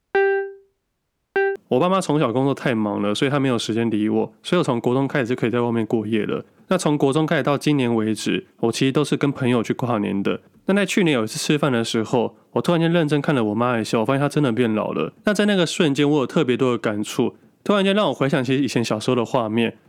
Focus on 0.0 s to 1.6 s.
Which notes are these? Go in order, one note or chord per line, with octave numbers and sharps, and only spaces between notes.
G4
G4